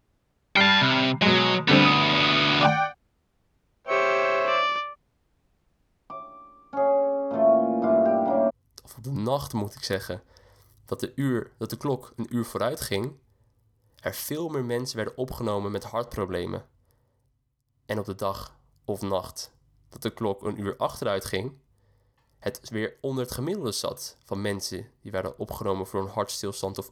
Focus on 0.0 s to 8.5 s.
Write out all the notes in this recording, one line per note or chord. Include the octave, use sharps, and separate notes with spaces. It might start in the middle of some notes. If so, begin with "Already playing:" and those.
G3 G5 A5 F6 C7
C3
B2 F#3 G#3
D2 D3 G3 B3 C4
D#6
D5 F#5 G5
G4 C5 C#5 E5 C#7
D5
D6
C#4 G#4
A#2 E3 A3 F4
G2 E4 F4 D6
G4
C#3 A#3 E4